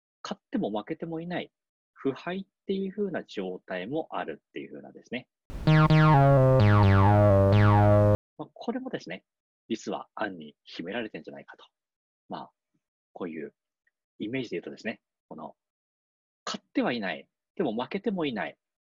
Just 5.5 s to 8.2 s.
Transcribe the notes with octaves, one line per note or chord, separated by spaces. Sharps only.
D#3
D#3
C#3
C3
G#2
G2
G#2
G2
G#2